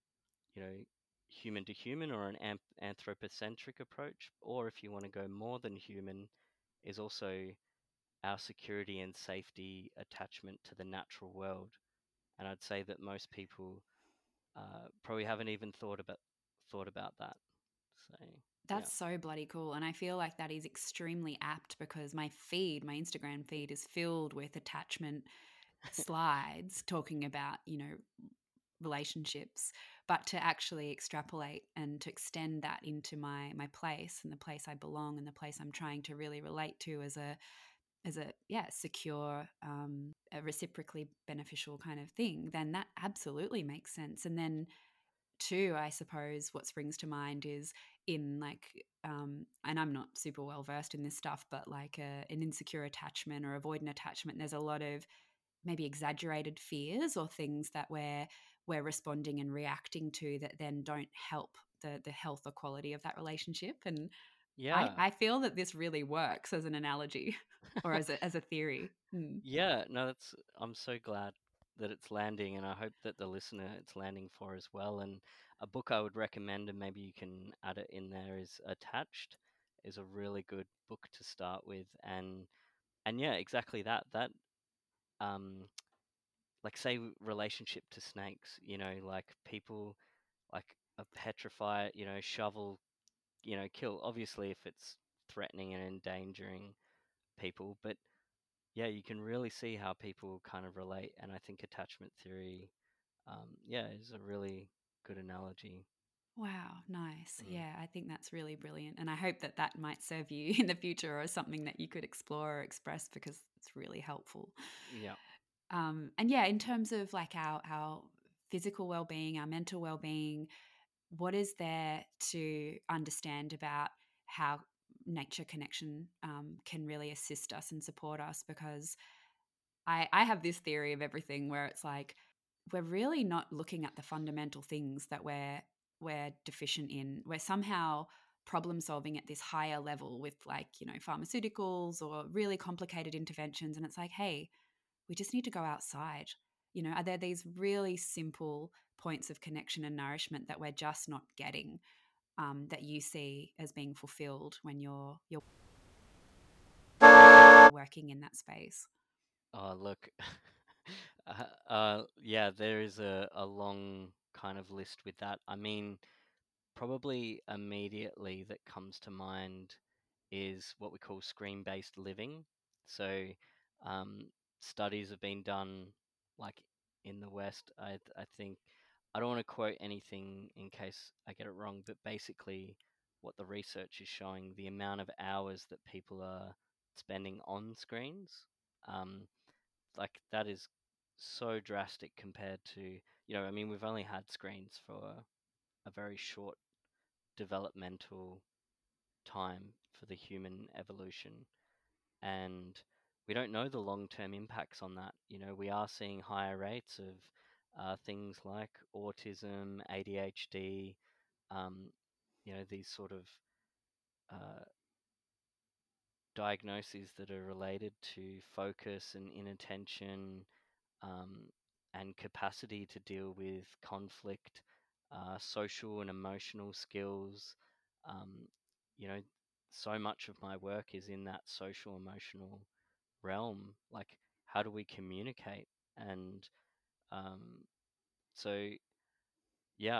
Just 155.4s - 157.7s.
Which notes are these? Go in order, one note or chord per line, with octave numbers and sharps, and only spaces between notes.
A#3 D4 A4 C#5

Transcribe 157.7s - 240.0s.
working in that space? Oh, look, uh, uh, yeah, there is a, a long kind of list with that. I mean, probably immediately that comes to mind is what we call screen based living. So, um, studies have been done like in the West. I I think I don't want to quote anything in case I get it wrong, but basically, what the research is showing, the amount of hours that people are spending on screens, um, like that is so drastic compared to you know. I mean, we've only had screens for a very short developmental time for the human evolution, and we don't know the long term impacts on that. You know, we are seeing higher rates of uh, things like autism, ADHD, um, you know, these sort of uh, diagnoses that are related to focus and inattention um, and capacity to deal with conflict, uh, social and emotional skills. Um, you know, so much of my work is in that social emotional realm like how do we communicate and um, so yeah